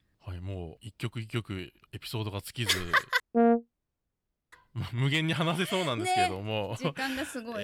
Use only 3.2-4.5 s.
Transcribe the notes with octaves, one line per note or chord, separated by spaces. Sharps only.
A#3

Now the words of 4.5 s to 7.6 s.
無限に話せそうなんですけれども、時間がすごい。